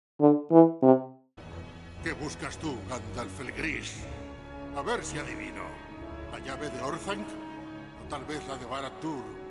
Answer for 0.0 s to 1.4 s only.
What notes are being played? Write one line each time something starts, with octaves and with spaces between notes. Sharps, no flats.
D3
E3
C3